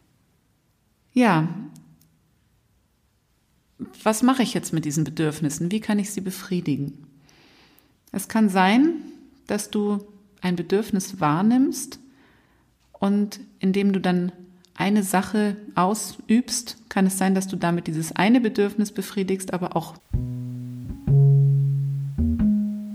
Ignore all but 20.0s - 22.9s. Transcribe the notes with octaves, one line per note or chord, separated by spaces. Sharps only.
B2
C#4
C#3
D#2
G#3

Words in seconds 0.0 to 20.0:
Ja, was mache ich jetzt mit diesen Bedürfnissen? Wie kann ich sie befriedigen? Es kann sein, dass du ein Bedürfnis wahrnimmst und indem du dann eine Sache ausübst, kann es sein, dass du damit dieses eine Bedürfnis befriedigst, aber auch